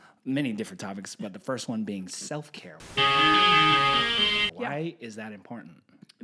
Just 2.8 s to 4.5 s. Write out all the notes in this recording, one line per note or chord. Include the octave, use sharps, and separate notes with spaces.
C#3 G#4
D#3
F#3
D#3
C#3
A#3
G#3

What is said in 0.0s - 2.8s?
many different topics, but the first one being self-care.